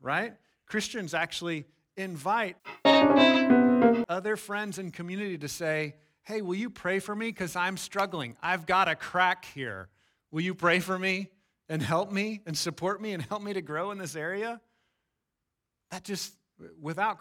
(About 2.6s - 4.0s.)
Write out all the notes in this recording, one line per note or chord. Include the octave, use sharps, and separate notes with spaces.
C#4 D#4
D4
C#4
C4 E4
B3
A#3